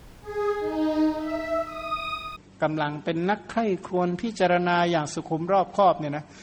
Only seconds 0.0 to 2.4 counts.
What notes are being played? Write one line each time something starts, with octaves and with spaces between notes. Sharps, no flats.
G#4
D#4
E5
D#6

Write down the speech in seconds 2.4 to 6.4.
กำลังเป็นนักใคร่ครวญพิจารณาอย่างสุขุมรอบคอบเนี่ยนะ